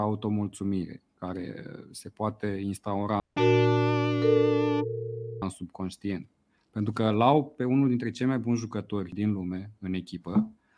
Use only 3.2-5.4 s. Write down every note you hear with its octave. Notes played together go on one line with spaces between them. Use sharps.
A#2 D4 F#4 A#4
A4 A#4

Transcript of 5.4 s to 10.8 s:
în subconștient. Pentru că l-au pe unul dintre cei mai buni jucători din lume în echipă,